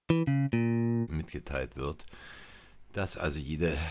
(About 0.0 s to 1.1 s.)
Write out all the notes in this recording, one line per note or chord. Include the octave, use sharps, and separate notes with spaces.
E3
C#3
A#2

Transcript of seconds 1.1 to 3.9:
mitgeteilt wird, dass also jede